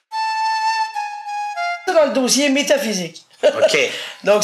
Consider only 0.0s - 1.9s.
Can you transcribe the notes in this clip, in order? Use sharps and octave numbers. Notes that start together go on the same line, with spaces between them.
A5
G#5
G#5
F5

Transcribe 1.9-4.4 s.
ça dans le dossier métaphysique. OK. donc